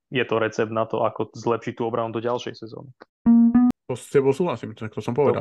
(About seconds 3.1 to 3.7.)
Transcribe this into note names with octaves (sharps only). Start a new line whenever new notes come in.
A#3
B3